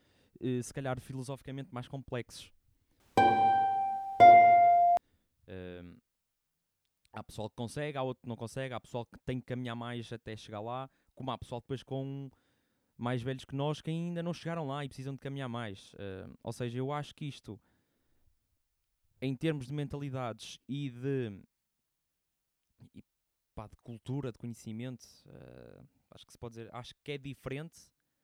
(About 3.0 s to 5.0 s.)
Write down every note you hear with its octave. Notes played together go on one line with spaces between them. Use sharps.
G5
F5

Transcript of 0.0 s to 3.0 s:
uh, se calhar, filosoficamente mais complexos.